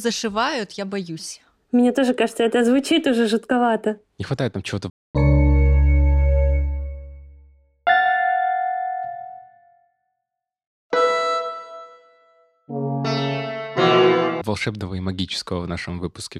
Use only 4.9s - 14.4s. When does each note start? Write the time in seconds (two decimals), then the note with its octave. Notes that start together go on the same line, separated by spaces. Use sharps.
5.15 C#2 D4 A#4 C#5 A5 C#7
7.87 F5 F#5 A6
10.93 B4 E5
12.70 C#3 A#3
13.05 A3
13.77 B2 E3 F3 A#3 E4 F#4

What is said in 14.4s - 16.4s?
волшебного и магического в нашем выпуске.